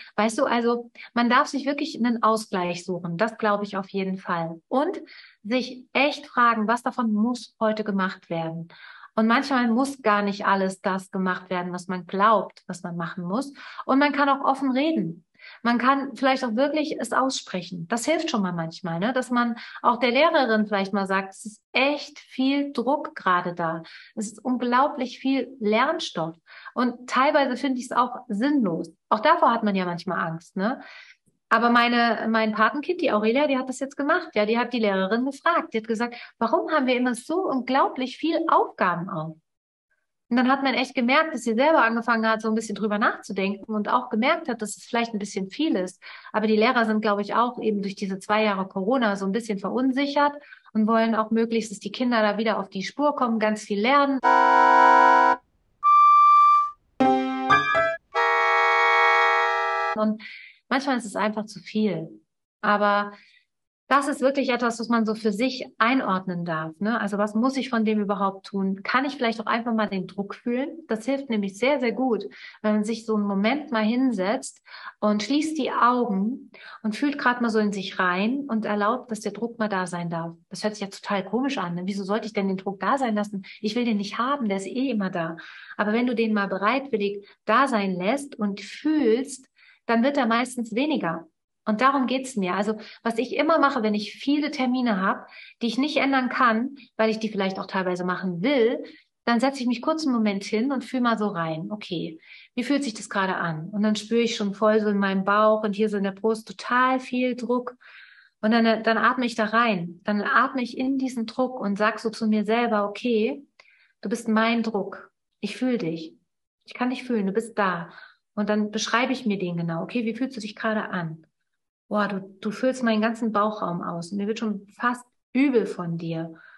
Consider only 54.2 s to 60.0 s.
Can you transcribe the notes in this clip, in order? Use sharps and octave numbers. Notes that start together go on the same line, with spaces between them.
C4 E4 A#4 F#5
D6
C4 G4
D6 D#6 G6 G#6 D7
E5 G#6
G4 A#4 E5 G#5 C#6